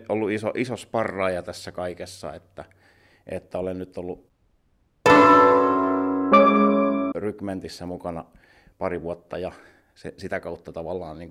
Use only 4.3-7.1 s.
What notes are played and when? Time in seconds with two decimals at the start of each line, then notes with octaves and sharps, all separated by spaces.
5.06 F#2 D4 E4 A4 B4 C6
6.32 G#3 C#5 D6